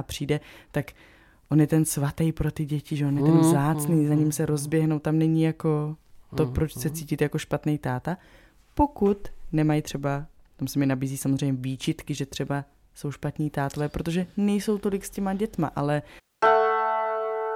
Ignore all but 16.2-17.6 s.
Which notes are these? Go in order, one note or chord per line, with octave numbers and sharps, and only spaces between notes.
A3 F#5